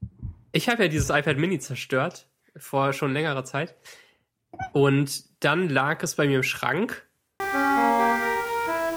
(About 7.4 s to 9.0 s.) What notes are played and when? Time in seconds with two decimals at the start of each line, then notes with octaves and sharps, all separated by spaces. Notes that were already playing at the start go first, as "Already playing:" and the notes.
Already playing: G4
7.53 C#4
7.76 A#3
7.99 G4
8.22 A#4
8.44 A#4
8.67 E4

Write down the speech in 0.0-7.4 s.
ich habe ja dieses iPad Mini zerstört vor schon längerer Zeit. Und dann lag es bei mir im Schrank,